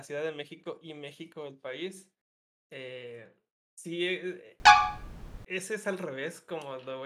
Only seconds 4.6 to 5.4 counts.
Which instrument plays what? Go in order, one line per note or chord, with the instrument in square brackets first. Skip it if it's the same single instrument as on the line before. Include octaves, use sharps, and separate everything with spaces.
[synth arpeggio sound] F#5 G#5 C#6 D6